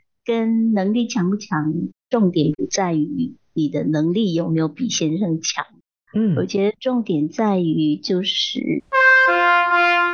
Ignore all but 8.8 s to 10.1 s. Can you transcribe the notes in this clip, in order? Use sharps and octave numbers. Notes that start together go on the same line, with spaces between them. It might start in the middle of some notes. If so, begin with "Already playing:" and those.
C5
F4
F4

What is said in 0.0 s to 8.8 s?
跟能力强不强，重点不在于。你的能力有没有比先生强？嗯，我觉得重点在于就是